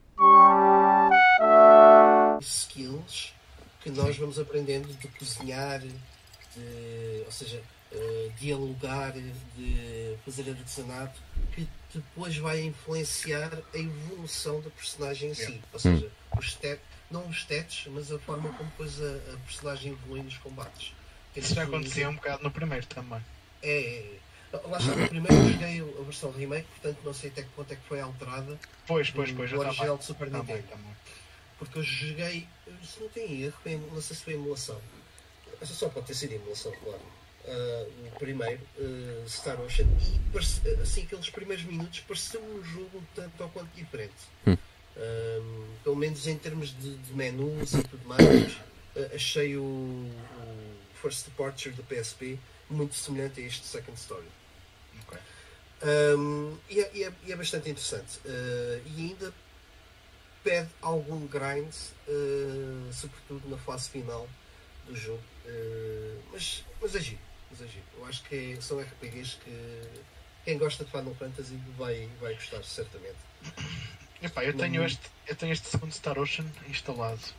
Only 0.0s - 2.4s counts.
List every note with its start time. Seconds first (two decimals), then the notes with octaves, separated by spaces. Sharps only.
0.20 G3 C#4 G4 C#6
0.50 A5
1.10 F#5
1.40 A3 D4 F#4 E5